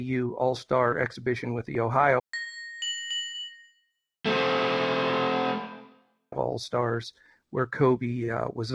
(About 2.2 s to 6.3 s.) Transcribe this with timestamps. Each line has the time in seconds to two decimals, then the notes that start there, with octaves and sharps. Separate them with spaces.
2.33 A#6
2.82 F#7
3.11 F#7
4.26 A3 C4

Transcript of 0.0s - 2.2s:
All Star exhibition with the Ohio